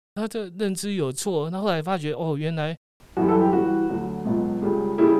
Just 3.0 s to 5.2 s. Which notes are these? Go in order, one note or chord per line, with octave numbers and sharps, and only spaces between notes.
F#2 E3 G3 F#4
A4
G4
G2 E3 G3 F#4
D2 D3 F#3
C#2 B2 F#3
C#2 C#3 G3
C#3 G3 E4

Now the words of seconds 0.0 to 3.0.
他这认知有错。那后来发觉哦，原来